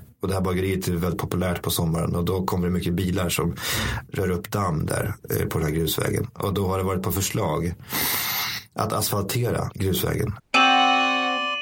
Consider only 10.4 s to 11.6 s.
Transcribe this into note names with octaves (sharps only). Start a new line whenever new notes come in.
C4 F#4 D5 F#5 C6 D#7 F#7